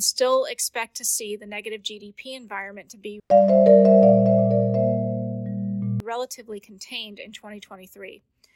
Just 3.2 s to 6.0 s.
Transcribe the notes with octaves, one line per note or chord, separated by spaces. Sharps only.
G3 D5 F5
C5 E5
G3 A#4 D5
C5 E5
A#2 D5 F5
C5 E5
A#2
A#4 D5
A#3 C5 E5
A#3
G3
A#2